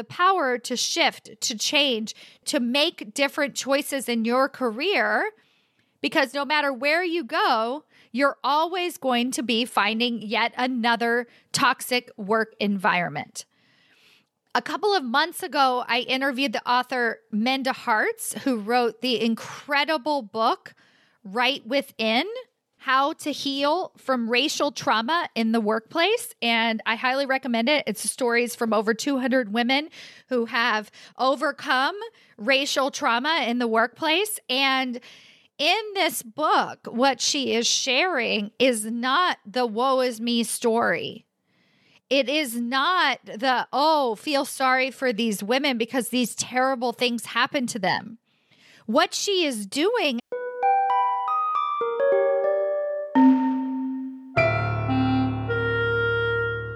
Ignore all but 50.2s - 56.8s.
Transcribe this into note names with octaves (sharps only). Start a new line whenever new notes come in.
B4
G5
B5
D#6
D6
A#4
C#5
G4
D5
C4
D1 E5 F5 D7
C4
A#4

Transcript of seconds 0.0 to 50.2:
power to shift, to change, to make different choices in your career because no matter where you go, you're always going to be finding yet another toxic work environment. A couple of months ago, I interviewed the author Minda Harts, who wrote the incredible book Right Within How to Heal from Racial Trauma in the Workplace. And I highly recommend it. It's stories from over 200 women who have overcome racial trauma in the workplace. And in this book, what she is sharing is not the woe is me story. It is not the, oh, feel sorry for these women because these terrible things happen to them. What she is doing